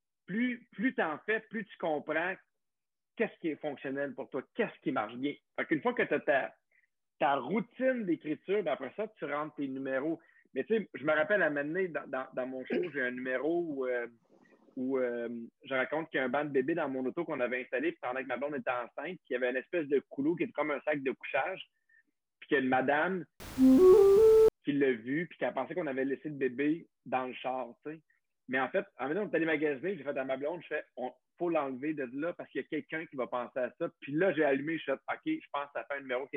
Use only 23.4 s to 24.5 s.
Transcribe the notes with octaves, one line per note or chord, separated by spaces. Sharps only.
C4
F#4
A4
G4
A4